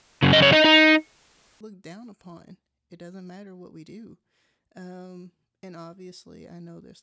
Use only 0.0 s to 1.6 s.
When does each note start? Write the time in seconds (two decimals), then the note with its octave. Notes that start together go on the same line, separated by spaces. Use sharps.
0.23 F#2 C#3
0.33 D#5
0.42 C#5
0.52 D#4 D#5
0.64 D#4 D#5